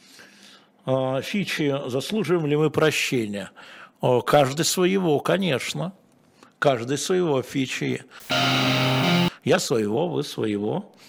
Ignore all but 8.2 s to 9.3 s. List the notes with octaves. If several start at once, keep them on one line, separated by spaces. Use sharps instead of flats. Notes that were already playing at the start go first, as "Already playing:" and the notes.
C3 D#5 F5
C3
F3